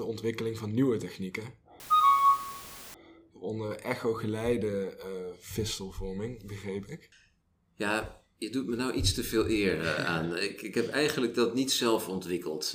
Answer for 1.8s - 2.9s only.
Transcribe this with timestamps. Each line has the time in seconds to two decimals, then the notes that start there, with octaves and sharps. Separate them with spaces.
1.91 D#6
2.02 C#6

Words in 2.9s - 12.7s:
onder echo-geleide vistelvorming, begreep ik. Ja, je doet me nou iets te veel eer uh, aan. Ik, ik heb eigenlijk dat niet zelf ontwikkeld.